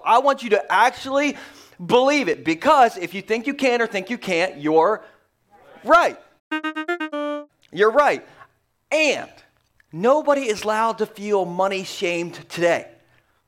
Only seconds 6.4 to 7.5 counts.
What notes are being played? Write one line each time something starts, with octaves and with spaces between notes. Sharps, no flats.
D#4
D#4
D#4
F4
D#4
D4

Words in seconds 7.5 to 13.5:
You're right. And nobody is allowed to feel money shamed today.